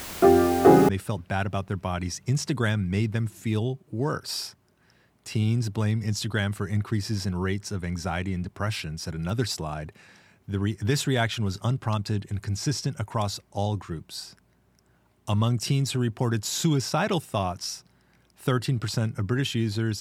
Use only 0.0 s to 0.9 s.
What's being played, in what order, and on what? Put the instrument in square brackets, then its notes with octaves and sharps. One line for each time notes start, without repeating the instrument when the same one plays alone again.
[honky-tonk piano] F2 F4 G4
C#3 E3 G3 C4 F#4 G#4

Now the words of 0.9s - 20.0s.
they felt bad about their bodies, Instagram made them feel worse. Teens blame Instagram for increases in rates of anxiety and depression, said another slide. Re- this reaction was unprompted and consistent across all groups. Among teens who reported suicidal thoughts, 13% of British users